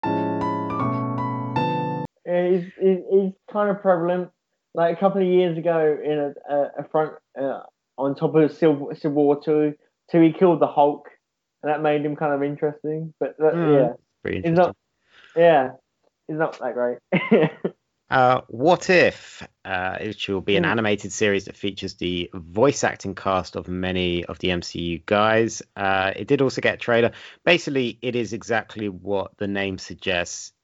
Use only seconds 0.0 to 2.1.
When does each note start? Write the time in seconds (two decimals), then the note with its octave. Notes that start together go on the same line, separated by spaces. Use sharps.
0.03 A2 F3 G#3 C#4 A5
0.41 B5
0.70 D6
0.79 B2 A3 C#4 C#6
1.18 B5
1.56 D3 F3 B3 A5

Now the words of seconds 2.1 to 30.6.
he's, he's kind of prevalent. Like a couple of years ago, in a, a, a front uh, on top of Civil, Civil War two, two he killed the Hulk, and that made him kind of interesting. But that, Mm. yeah, Pretty he's not. Yeah, It's not that great. Uh, what if, uh, which will be an Hmm. animated series that features the voice acting cast of many of the MCU guys. Uh, it did also get a trailer. Basically, it is exactly what the name suggests.